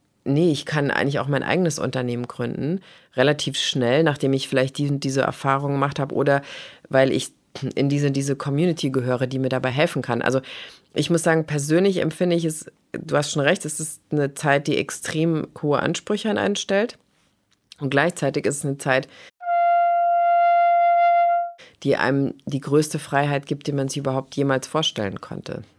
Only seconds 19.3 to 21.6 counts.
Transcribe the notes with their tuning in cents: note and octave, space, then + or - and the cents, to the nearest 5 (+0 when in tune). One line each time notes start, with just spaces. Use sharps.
F5 -15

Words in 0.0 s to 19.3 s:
nee, ich kann eigentlich auch mein eigenes Unternehmen gründen, relativ schnell, nachdem ich vielleicht die, diese Erfahrung gemacht habe oder weil ich in diese, diese Community gehöre, die mir dabei helfen kann. Also ich muss sagen, persönlich empfinde ich es, du hast schon recht, es ist eine Zeit, die extrem hohe Ansprüche an einen stellt. Und gleichzeitig ist es eine Zeit,